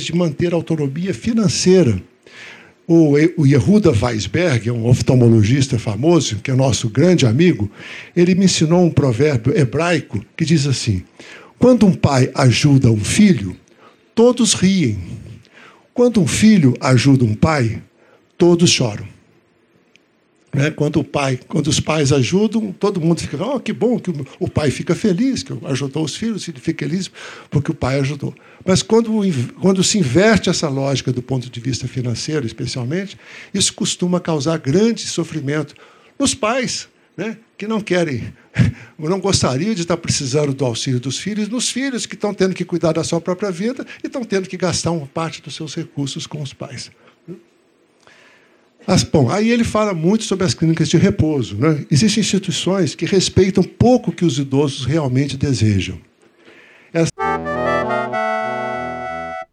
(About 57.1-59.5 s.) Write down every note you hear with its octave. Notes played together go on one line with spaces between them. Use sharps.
E2 G4 A4
D5
B2
D#5
D5 E5
A3
D#5 F5
A3 E5 F#5
B2
E2
E2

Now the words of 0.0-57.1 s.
de manter autonomia financeira. O, o Yehuda Weisberg, um oftalmologista famoso, que é nosso grande amigo, ele me ensinou um provérbio hebraico que diz assim: Quando um pai ajuda um filho, todos riem. Quando um filho ajuda um pai, todos choram. Né? Quando o pai, quando os pais ajudam, todo mundo fica, oh, que bom que o pai fica feliz, que ajudou os filhos, ele fica feliz porque o pai ajudou. Mas quando, quando se inverte essa lógica do ponto de vista financeiro, especialmente, isso costuma causar grande sofrimento nos pais, né? que não querem, não gostariam de estar precisando do auxílio dos filhos, nos filhos que estão tendo que cuidar da sua própria vida e estão tendo que gastar uma parte dos seus recursos com os pais. As, bom, aí ele fala muito sobre as clínicas de repouso. Né? Existem instituições que respeitam pouco o que os idosos realmente desejam. Elas